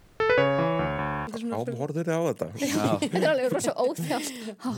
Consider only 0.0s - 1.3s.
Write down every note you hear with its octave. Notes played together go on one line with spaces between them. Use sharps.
A4
B4
C#3 C#5
E3
D2
D2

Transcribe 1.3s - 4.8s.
Hámhorður á þetta? Þetta er alveg rosa óþjált.